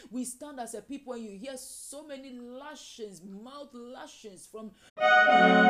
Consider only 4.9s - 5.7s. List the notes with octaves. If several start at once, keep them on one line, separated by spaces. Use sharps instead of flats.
D#5 F#5
F#3 A3 C4 D#5 F#5